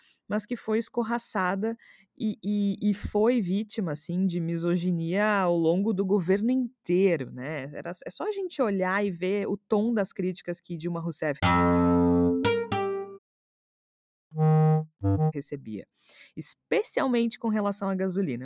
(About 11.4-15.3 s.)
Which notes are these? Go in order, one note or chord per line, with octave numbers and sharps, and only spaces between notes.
F2
A#4
G4
D#3
G2
D#3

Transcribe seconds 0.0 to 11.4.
mas que foi escorraçada e, e, e, foi vítima, assim, de misoginia ao longo do governo inteiro, né? Era, é só a gente olhar e ver o tom das críticas que Dilma Rousseff